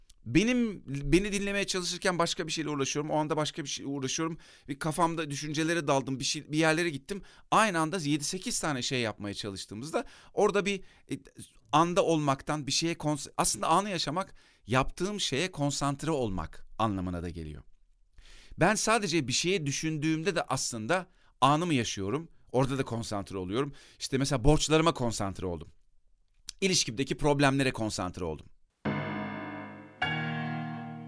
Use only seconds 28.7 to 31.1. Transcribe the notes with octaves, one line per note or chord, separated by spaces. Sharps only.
G#1 D3
A#2 D#3 F#5 G#6 C#7 F7